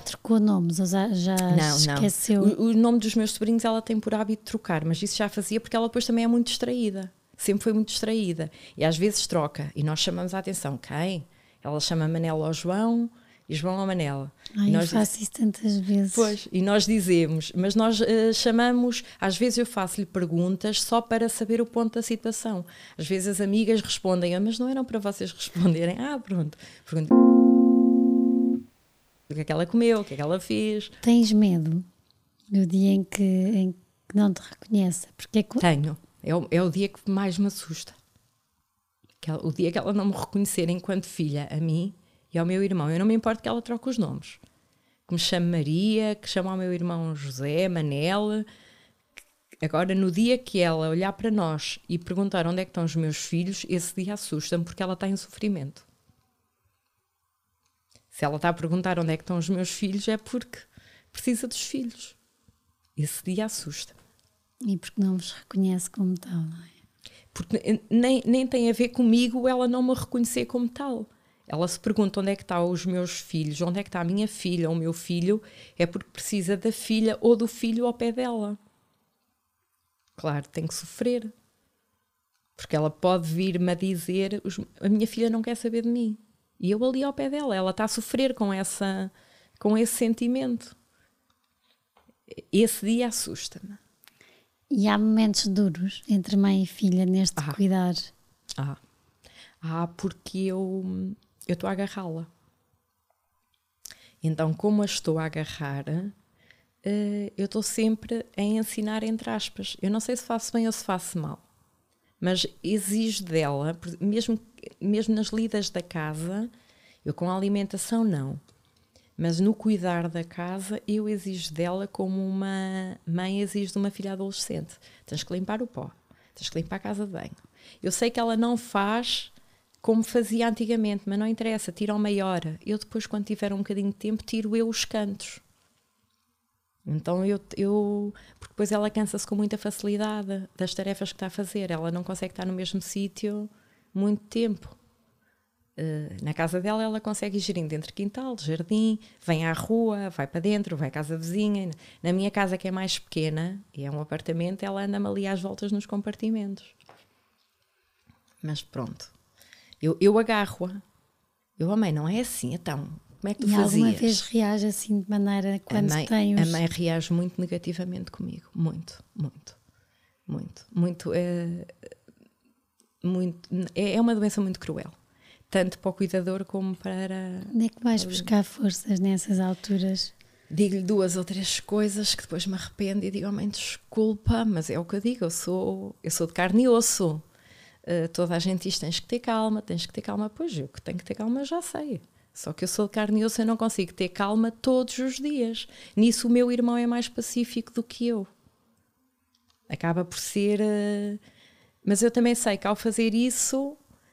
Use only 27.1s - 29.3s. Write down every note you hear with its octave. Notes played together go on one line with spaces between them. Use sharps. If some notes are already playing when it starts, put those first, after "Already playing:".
A#3 C4 F4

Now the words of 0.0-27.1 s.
trocou nomes? Ou já, já não, esqueceu? Não. O, o nome dos meus sobrinhos ela tem por hábito trocar, mas isso já fazia porque ela depois também é muito distraída sempre foi muito distraída. E às vezes troca. E nós chamamos a atenção. Quem? Ela chama Manela ao João e João Manela. Ai, nós eu faço isso tantas vezes. Pois, e nós dizemos, mas nós uh, chamamos, às vezes eu faço-lhe perguntas só para saber o ponto da situação. Às vezes as amigas respondem, ah, mas não eram para vocês responderem. Ah, pronto, pergunto